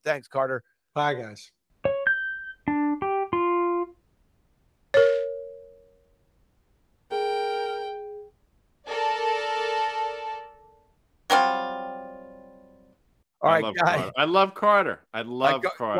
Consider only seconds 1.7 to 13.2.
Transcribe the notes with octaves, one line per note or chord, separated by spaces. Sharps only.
C#5
G6
D4
G4
F4
A#4 C#5
G#4 A#4 G5
A4 A#4 D5 A5
F#3 G3 C4 F4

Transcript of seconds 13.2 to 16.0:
All I right, love guys. Carter. I love Carter. I love I go, Carter.